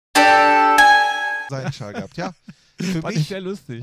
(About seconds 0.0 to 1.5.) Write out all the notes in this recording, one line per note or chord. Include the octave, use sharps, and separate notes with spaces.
D4 G4 A4 D5
G#5